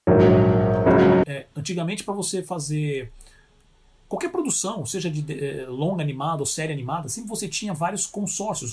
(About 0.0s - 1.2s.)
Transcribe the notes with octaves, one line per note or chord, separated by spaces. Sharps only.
A#1 G#2 D#3 F#3
C#2 C#3 F#3